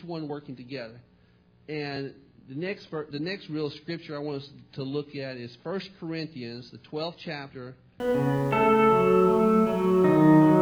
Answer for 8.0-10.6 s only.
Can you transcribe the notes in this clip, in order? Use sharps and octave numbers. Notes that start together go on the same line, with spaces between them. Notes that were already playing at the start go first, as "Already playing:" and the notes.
Already playing: B3
C#3
A3 A4
F#3
A3
F#3
D#3 D#4
F#3